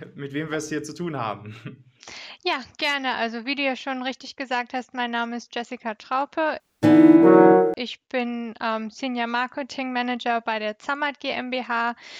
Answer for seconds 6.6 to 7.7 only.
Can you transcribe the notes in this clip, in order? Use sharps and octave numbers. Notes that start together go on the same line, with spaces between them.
D3 E3 B3 D#4
F#3 A#4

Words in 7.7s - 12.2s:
Ich bin ähm, Senior Marketing Manager bei der Zammert GmbH.